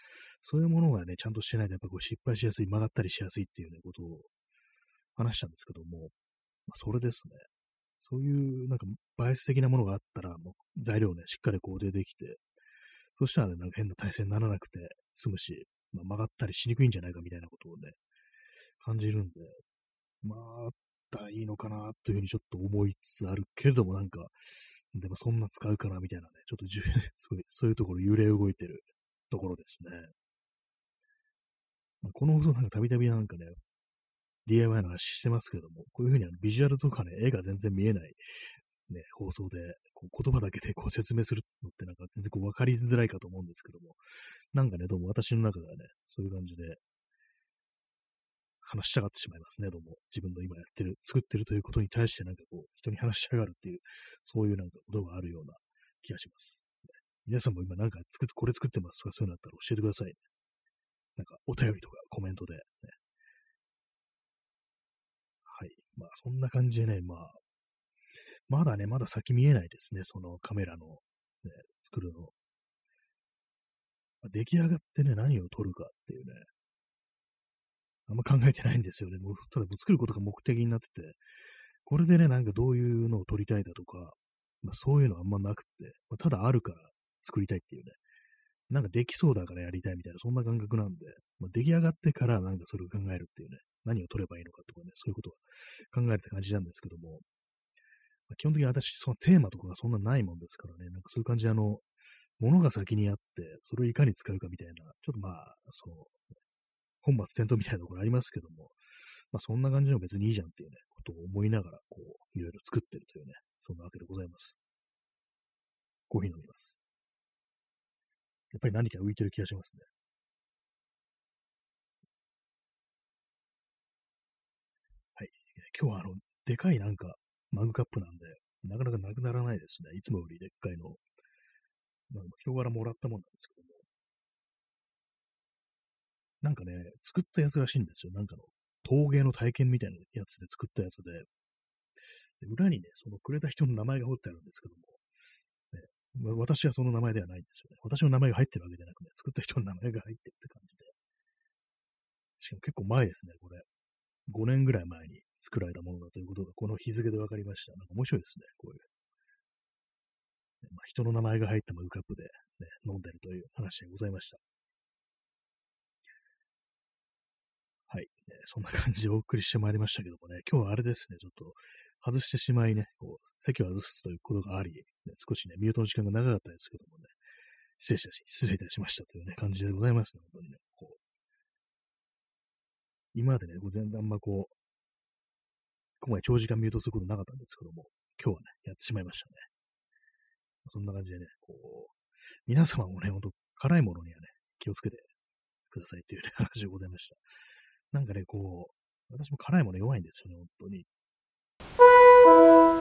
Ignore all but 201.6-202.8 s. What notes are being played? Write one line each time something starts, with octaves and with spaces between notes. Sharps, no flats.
B4
E4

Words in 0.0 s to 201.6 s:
そういうものがね、ちゃんとしてないと、やっぱこう失敗しやすい、曲がったりしやすいっていうね、ことを話したんですけども、まあ、それですね。そういう、なんか、バイス的なものがあったら、もう材料ね、しっかりこうでできて、そしたらね、なんか変な体勢にならなくて済むし、まあ、曲がったりしにくいんじゃないかみたいなことをね、感じるんで、まあ、あったらいいのかなというふうにちょっと思いつつあるけれども、なんか、でもそんな使うかなみたいなね、ちょっとじゅそういそういうところ揺れ動いてるところですね。まあ、この放送なんかたびたびなんかね、DIY の話してますけども、こういうふうにあのビジュアルとかね、絵が全然見えない、ね、放送で、こう言葉だけでこう説明するのってなんか全然こう分かりづらいかと思うんですけども、なんかね、どうも私の中ではね、そういう感じで、話したがってしまいますね、どうも。自分の今やってる、作ってるということに対してなんかこう、人に話したがるっていう、そういうなんかことがあるような気がします。皆さんも今なんか作って、これ作ってますとかそういうのあったら教えてくださいね。なんかお便りとかコメントで、ね。はい。まあそんな感じでね、まあ、まだね、まだ先見えないですね、そのカメラの、ね、作るの。出来上がってね、何を撮るかっていうね、あんま考えてないんですよね。もうただ作ることが目的になってて、これでね、なんかどういうのを撮りたいだとか、まあ、そういうのあんまなくて、まあ、ただあるから作りたいっていうね、なんかできそうだからやりたいみたいな、そんな感覚なんで、まあ、出来上がってからなんかそれを考えるっていうね、何を撮ればいいのかとかね、そういうことは考えるって感じなんですけども、基本的に私、そのテーマとかがそんなないもんですからね、なんかそういう感じであの、ものが先にあって、それをいかに使うかみたいな、ちょっとまあ、その、本末転倒みたいなところありますけども、まあそんな感じの別にいいじゃんっていうね、ことを思いながら、こう、いろいろ作ってるというね、そんなわけでございます。コーヒー飲みます。やっぱり何か浮いてる気がしますね。はい。今日はあの、でかいなんか、マグカップなんで、なかなかなくならないですね。いつもよりでっかいの。まあ、人柄もらったもんなんですけども。なんかね、作ったやつらしいんですよ。なんかの、陶芸の体験みたいなやつで作ったやつで、で裏にね、そのくれた人の名前が彫ってあるんですけども、ね、私はその名前ではないんですよね。私の名前が入ってるわけじゃなくね、作った人の名前が入ってるって感じで。しかも結構前ですね、これ。5年ぐらい前に作られたものだということが、この日付で分かりました。なんか面白いですね、こういう。まあ、人の名前が入ったマグカップで、ね、飲んでるという話でございました。はい、ね。そんな感じでお送りしてまいりましたけどもね、今日はあれですね、ちょっと外してしまいね、こう席を外すということがあり、ね、少しね、ミュートの時間が長かったですけどもね、失礼し失礼いたしましたというね、感じでございますね、本当にね。こう今までね、全然あんまこう、ここま長時間ミュートすることなかったんですけども、今日はね、やってしまいましたね。そんな感じでね、こう、皆様もね、ほんと辛いものにはね、気をつけてくださいっていうね、話でございました。なんかね、こう、私も辛いもの弱いんですよね、本当に。